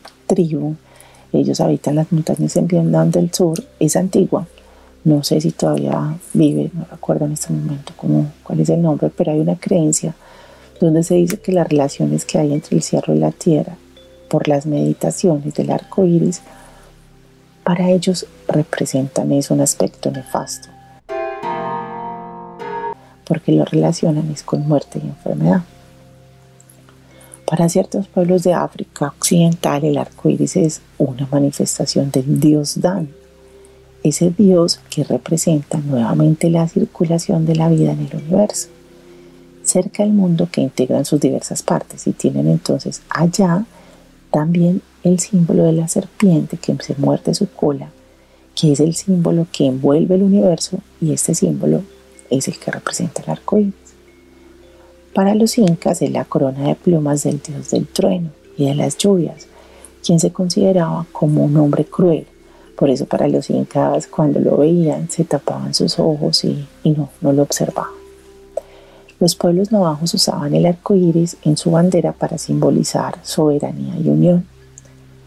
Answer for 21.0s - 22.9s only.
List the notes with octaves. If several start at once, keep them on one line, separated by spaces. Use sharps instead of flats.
F4 G4 G#4 E5
C3 F3 A3 A#3 A#4
C#3 F#3 A3 G#4 A#4